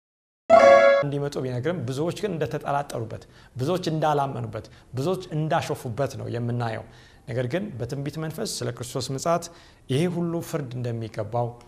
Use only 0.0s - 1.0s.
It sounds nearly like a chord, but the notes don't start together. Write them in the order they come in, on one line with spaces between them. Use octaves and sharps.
E5 F5 C#6 C#5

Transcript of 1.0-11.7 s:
እንዲመጡ ቢነግርም ብዙዎች ግን እንደተጠራጠሩበት ብዙዎች እንዳላመኑበት ብዙዎች እንዳሾፉበት ነው የምናየው። ነገር ግን በትንቢት መንፈስ ስለ ክርስቶስ ምጻት ይሄ ሁሉ ፍርድ እንደሚገባው